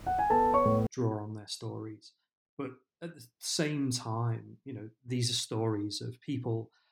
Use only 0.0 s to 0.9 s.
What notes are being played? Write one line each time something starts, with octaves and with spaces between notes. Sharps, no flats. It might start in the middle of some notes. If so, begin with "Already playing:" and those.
F#5
G#5
B3 A4 A5
C#5 C#6
A2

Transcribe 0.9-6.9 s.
draw on their stories. But at the same time, you know, these are stories of people